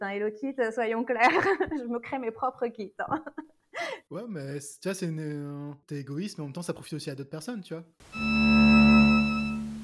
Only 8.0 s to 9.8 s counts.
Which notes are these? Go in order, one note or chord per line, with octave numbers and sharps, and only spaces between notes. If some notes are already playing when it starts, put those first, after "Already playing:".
D2 E6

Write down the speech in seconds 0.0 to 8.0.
Hein. Hello Kit, soyons clairs. je me crée mes propres kits. Hein. Ouais, mais tu vois, c'est une... t'es égoïste, mais en même temps, ça profite aussi à d'autres personnes, tu vois.